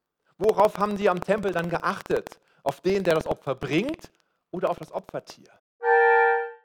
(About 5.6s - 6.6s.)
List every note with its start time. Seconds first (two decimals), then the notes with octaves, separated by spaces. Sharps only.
5.83 A#4 G5 A5